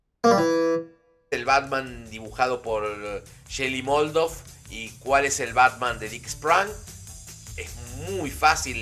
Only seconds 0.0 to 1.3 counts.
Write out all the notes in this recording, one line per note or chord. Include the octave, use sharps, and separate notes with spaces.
A#3
G3
E3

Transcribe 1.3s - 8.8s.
el Batman dibujado por Shelly Moldoff y cuál es el Batman de Dick Sprang. es muy fácil,